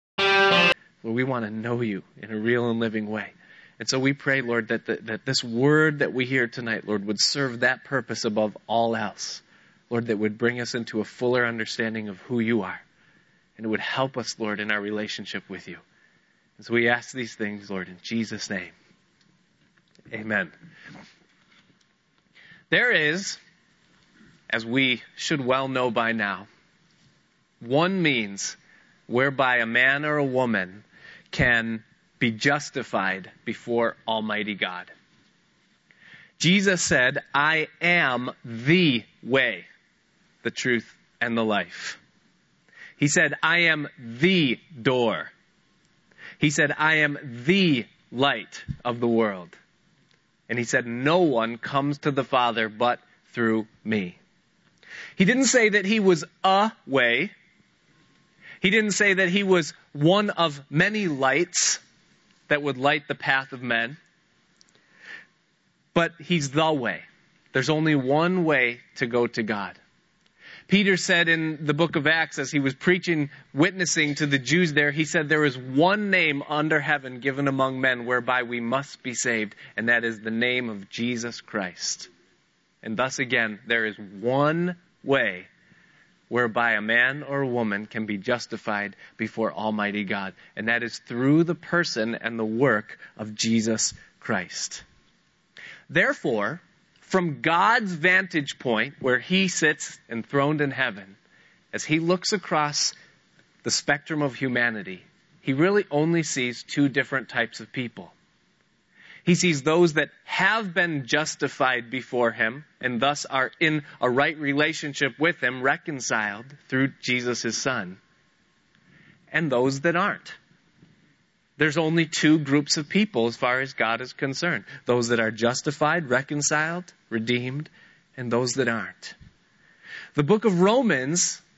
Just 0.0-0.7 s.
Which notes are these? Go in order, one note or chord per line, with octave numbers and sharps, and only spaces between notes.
G3
F3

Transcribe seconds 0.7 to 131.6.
Lord, we want to know you in a real and living way. And so we pray, Lord, that, the, that this word that we hear tonight, Lord, would serve that purpose above all else. Lord, that would bring us into a fuller understanding of who you are. And it would help us, Lord, in our relationship with you. So we ask these things, Lord, in Jesus' name. Amen. There is, as we should well know by now, one means whereby a man or a woman can be justified before Almighty God. Jesus said, I am the way, the truth, and the life. He said, I am the door. He said, I am the light of the world. And he said, no one comes to the Father but through me. He didn't say that he was a way. He didn't say that he was one of many lights that would light the path of men. But he's the way. There's only one way to go to God. Peter said in the book of Acts, as he was preaching, witnessing to the Jews there, he said, There is one name under heaven given among men whereby we must be saved, and that is the name of Jesus Christ. And thus again, there is one way whereby a man or a woman can be justified before Almighty God. And that is through the person and the work of Jesus Christ. Therefore, from God's vantage point, where He sits enthroned in heaven, as He looks across the spectrum of humanity, He really only sees two different types of people. He sees those that have been justified before him and thus are in a right relationship with him, reconciled through Jesus his son, and those that aren't. There's only two groups of people as far as God is concerned. Those that are justified, reconciled, redeemed, and those that aren't. The book of Romans